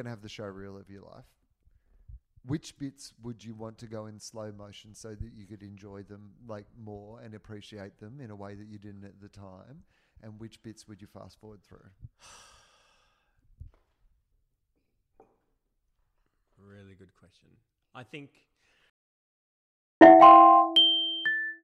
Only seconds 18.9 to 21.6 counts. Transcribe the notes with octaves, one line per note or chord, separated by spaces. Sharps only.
E4 E5 F#5
F5 G5 C6
G7
A6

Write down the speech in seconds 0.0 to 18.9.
to have the show reel of your life, which bits would you want to go in slow motion so that you could enjoy them like more and appreciate them in a way that you didn't at the time? And which bits would you fast forward through? Really good question. I think